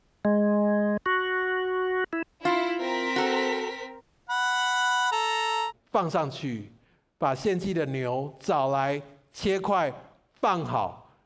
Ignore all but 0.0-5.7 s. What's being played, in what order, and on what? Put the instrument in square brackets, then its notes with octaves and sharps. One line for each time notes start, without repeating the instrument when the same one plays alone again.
[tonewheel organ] G#3
F#4
E4
[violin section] E4 [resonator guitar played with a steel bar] F4
[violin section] C4 A#4 B6
[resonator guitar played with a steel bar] F#4 A4
[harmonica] F#5 B5
A4 A#5